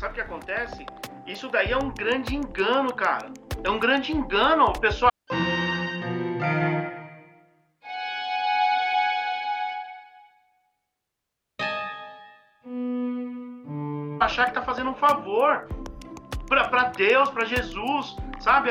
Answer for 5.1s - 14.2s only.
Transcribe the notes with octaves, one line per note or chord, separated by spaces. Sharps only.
E2 E3 F3 C5 A#5 G6
B2 F3
D#3 F3 F5 D7
F#5 G#5
D#5 G#5 A5
B3
D3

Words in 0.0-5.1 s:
sabe o que acontece? Isso daí é um grande engano, cara. É um grande engano a pessoa